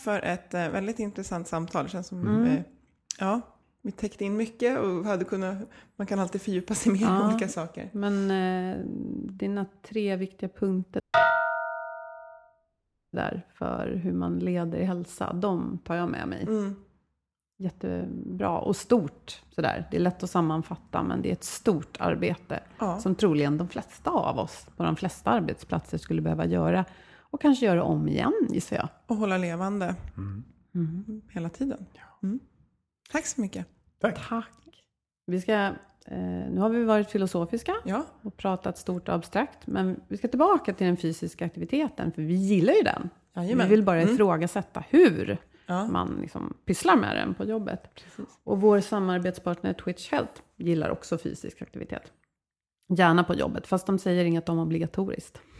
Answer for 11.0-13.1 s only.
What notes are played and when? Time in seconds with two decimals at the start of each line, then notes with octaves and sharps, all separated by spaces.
11.14 E5 F5 A#5 D#6 F6 F#6